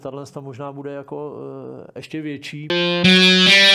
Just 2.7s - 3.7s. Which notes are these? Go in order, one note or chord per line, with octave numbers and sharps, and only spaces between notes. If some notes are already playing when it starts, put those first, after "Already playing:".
Already playing: F3
F#3
G3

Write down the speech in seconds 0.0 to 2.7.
tahle možná bude jako ještě větší,